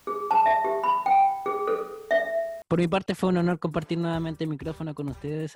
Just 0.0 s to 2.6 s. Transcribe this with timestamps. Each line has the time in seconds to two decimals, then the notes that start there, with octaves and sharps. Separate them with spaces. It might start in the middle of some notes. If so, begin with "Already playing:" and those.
0.07 G#4
0.31 A5
0.46 E5
0.65 G4
0.84 B5
1.06 G5
1.46 G#4
1.67 A4
2.11 E5